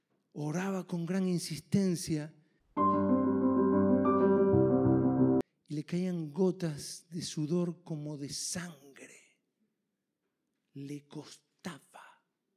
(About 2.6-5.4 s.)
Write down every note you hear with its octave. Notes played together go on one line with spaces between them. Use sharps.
G2 C6
G2
C4
G3
C4
G3
G2
C4
G3 D6
G3
G3
C2
C4
C2
C4
C3